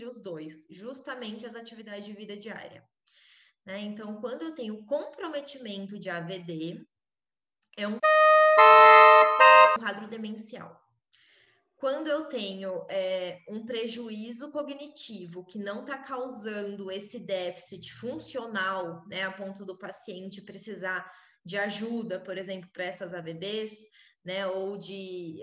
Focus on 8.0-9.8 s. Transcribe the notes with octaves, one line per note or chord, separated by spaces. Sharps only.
D#5
A4 D#5 C6 E6
C5 D#5 A#5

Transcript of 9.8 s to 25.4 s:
quadro demencial. Quando eu tenho é, um prejuízo cognitivo que não está causando esse déficit funcional, né, a ponto do paciente precisar de ajuda, por exemplo, para essas AVDs, né, ou de